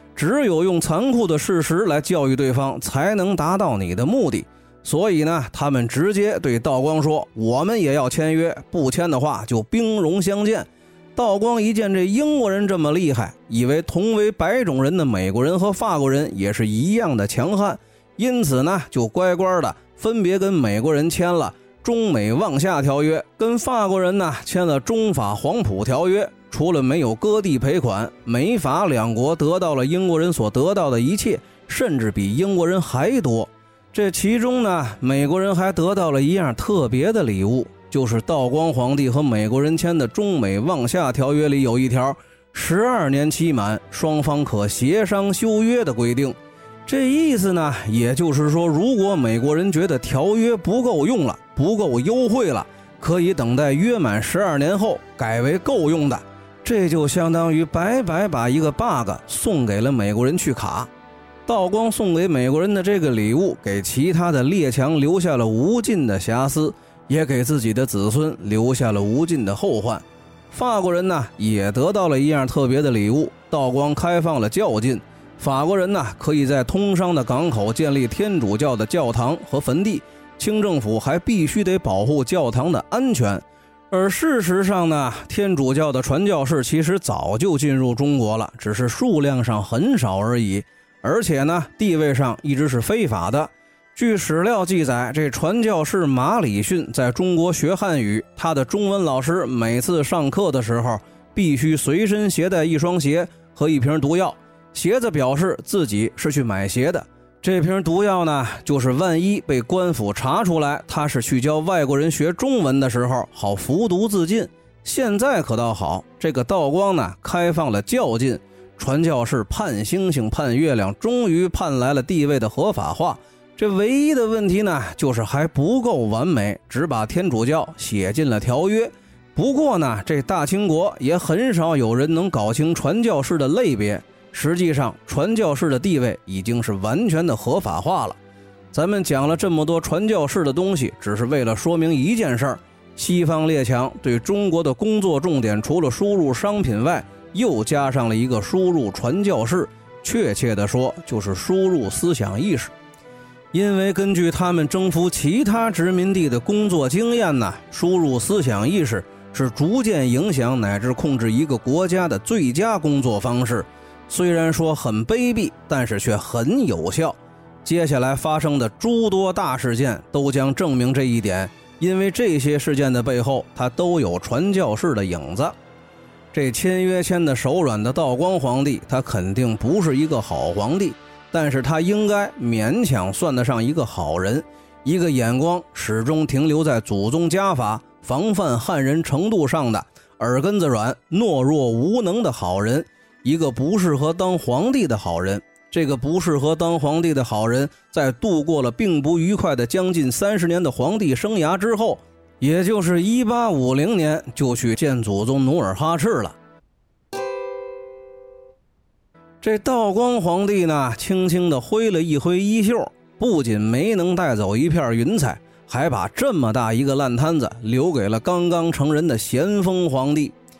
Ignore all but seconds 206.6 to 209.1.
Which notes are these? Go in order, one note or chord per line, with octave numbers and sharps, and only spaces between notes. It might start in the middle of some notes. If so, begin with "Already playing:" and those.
G4 B4 C5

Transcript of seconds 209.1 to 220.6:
这道光皇帝呢，轻轻地挥了一挥衣袖。不仅没能带走一片云彩，还把这么大一个烂摊子留给了刚刚成人的咸丰皇帝。